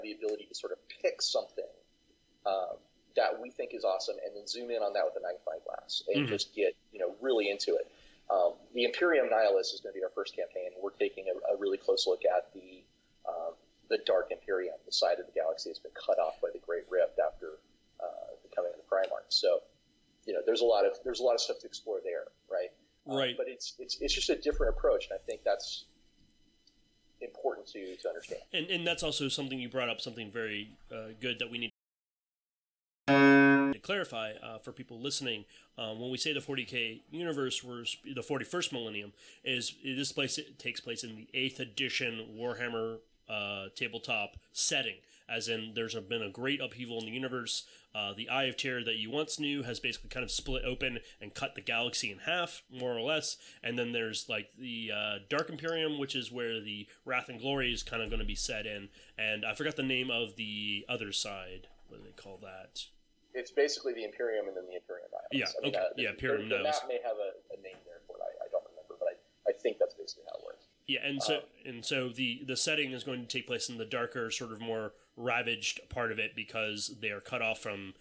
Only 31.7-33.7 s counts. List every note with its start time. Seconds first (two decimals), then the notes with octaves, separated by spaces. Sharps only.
33.08 C#3